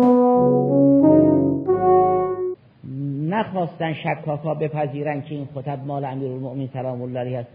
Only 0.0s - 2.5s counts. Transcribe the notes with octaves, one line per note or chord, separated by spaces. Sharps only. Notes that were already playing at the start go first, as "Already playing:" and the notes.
Already playing: B3
C#2 C#3 F#3
C#4
F#2 C#3 E3 D#4
G#1 G#2 F#3 F#4